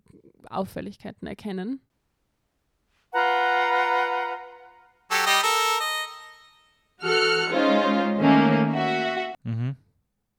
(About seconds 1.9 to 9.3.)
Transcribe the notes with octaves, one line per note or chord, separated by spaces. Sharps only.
F4 B4 F#5 A#5
F#3 G4 A4
G3 G4 D#5
A4 A#4
D#5
E3 F#4 A4 F6 F#6 C#7
G#3 C#4 D#4 F4 C5
D#3 A3 A#3 C#4
F#4 E5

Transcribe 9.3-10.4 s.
mhm.